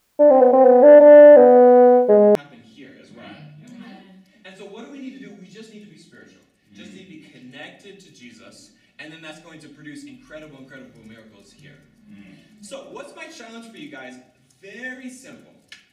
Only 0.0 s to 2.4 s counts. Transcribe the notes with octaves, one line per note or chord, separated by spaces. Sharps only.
D4
C4
B3
C4
B3
D4
D4
B3
G#3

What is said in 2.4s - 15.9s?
happen here as well. And so, what do we need to do? We just need to be spiritual. Just need to be connected to Jesus, and then that's going to produce incredible, incredible miracles here. Mm. So, what's my challenge for you guys? Very simple.